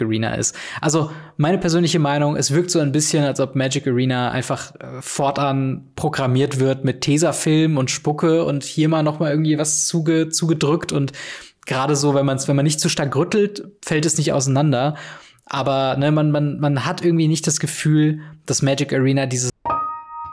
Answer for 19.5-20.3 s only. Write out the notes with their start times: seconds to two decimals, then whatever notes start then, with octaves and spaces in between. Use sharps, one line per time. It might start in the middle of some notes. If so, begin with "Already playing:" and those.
19.66 A#5 D#6